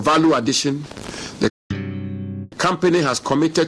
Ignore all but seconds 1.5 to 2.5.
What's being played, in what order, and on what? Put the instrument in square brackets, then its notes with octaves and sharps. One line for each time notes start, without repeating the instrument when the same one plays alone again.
[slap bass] G2 C3 F#3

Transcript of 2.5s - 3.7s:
company has committed